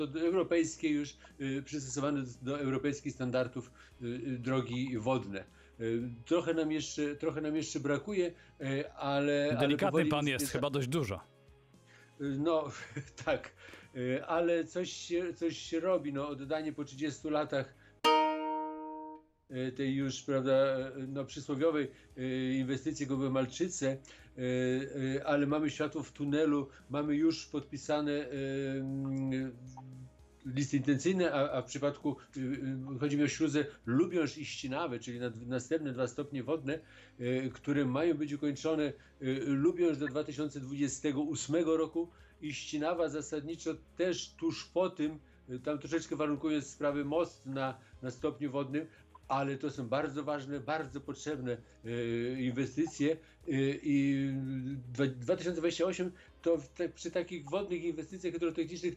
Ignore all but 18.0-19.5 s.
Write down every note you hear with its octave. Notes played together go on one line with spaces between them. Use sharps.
D#4 A#4 D#5 A#5